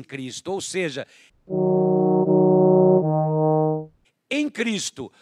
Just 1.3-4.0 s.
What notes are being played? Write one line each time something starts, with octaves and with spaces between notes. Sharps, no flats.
D#3 F#3
D#3 F#3
D#3